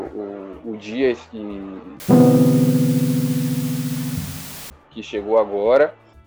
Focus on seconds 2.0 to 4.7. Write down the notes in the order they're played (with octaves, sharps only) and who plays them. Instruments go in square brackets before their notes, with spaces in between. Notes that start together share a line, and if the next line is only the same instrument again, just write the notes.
[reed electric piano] B2 D3 E3 G3 B3 C4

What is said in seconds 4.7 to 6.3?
que chegou agora.